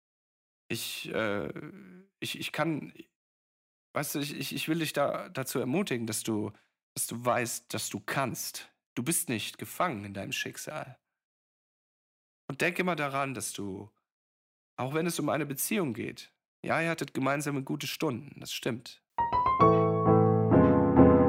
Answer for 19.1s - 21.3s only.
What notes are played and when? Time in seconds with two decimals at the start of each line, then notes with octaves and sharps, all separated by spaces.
19.18 A#5
19.33 B5
19.46 C6
19.59 A2 E3 A3 C#6
20.06 A2 E3 A3
20.51 F2 C#3 F3 G#3 B3
20.96 F2 C#3 F3 G#3 B3